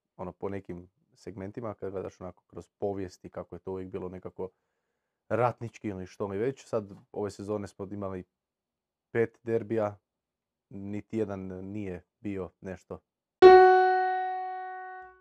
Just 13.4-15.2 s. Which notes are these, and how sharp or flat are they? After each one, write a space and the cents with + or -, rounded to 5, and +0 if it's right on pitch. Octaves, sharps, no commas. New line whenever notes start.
F#4 +5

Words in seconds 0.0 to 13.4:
ono po nekim segmentima kad gledaš onako kroz povijesti kako je to uvijek bilo nekako ratnički ili što mi već. Sad ove sezone smo imali pet derbija, niti jedan nije bio nešto,